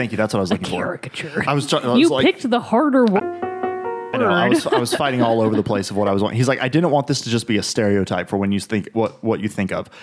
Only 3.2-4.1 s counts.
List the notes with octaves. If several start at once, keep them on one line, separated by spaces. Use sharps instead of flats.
F4
F#4
F#4
A#4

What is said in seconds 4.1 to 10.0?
I know. I was, I was fighting all over the place of what I was wanting. He's like, I didn't want this to just be a stereotype for when you think what what you think of.